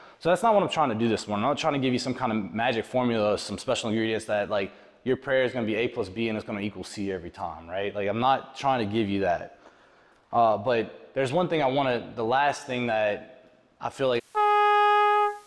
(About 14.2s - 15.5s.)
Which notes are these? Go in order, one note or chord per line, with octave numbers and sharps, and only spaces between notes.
G#4